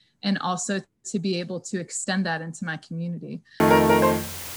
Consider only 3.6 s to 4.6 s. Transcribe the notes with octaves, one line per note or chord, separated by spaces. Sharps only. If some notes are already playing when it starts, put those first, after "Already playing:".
Already playing: F2 D#3 A3
A#4
A#4
C5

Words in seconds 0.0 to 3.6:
and also to be able to extend that into my community.